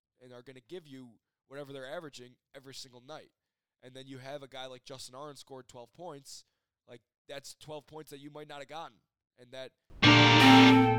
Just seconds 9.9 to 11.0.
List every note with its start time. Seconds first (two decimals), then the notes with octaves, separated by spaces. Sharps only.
10.03 A#2 G3 A3 D4 A#4
10.41 C4 A4 G5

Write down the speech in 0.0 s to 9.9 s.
and are going to give you whatever they're averaging every single night. And then you have a guy like Justin Arn scored 12 points, like that's 12 points that you might not have gotten, and that